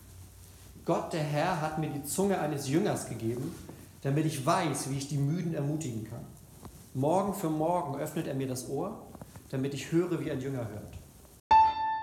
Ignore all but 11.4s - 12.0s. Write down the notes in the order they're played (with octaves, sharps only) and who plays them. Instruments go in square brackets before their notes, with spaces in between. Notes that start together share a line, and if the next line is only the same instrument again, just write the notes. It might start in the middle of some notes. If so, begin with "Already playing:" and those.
[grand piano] A5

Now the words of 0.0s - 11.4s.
Gott, der Herr, hat mir die Zunge eines Jüngers gegeben, damit ich weiß, wie ich die Müden ermutigen kann. Morgen für morgen öffnet er mir das Ohr, damit ich höre, wie ein Jünger hört.